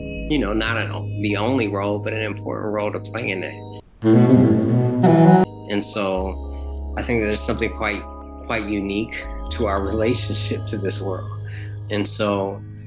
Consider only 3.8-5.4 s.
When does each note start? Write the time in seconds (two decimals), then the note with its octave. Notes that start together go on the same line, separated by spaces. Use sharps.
4.04 A2
4.14 B2
4.28 C3
4.36 G2
4.42 A2
4.56 A2
4.70 B2
5.03 F#3
5.07 E3
5.26 F#3